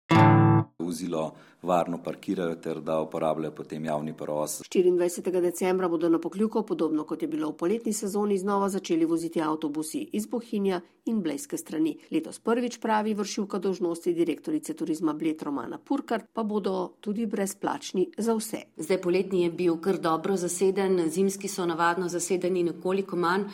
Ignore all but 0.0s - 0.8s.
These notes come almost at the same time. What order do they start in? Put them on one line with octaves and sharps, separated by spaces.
E3 A2 D3